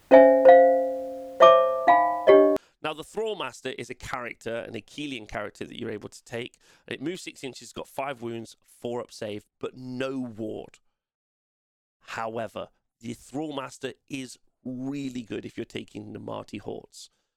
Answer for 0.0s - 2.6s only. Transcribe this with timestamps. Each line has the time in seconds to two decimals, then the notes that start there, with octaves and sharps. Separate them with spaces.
0.11 C#4 C5 C#5 E5 G#5
0.45 C5 F5
1.40 C5 C#5 E5 A5 D6
1.87 D#4 F5 G#5 B5
2.27 D4 G4 C#5 D#5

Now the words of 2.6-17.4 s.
Now, the Thrallmaster is a character, an Akhelian character that you're able to take. It moves six inches, got five wounds, four up save, but no ward. However, the Thrallmaster is really good if you're taking Namarti hordes.